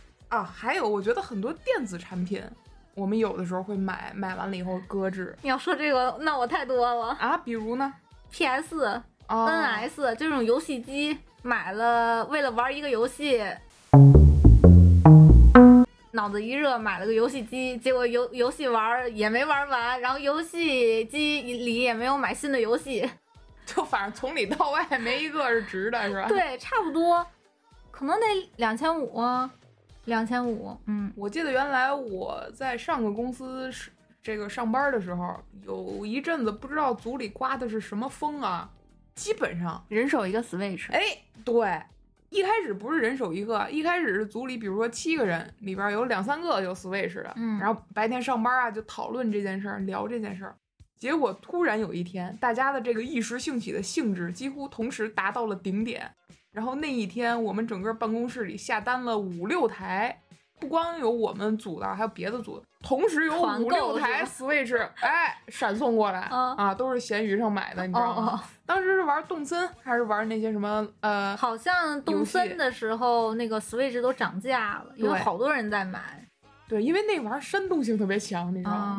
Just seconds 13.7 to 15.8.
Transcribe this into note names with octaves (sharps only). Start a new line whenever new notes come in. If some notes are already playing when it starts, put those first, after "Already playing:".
C#3
D2
A1
F2
D#3
A#1
B3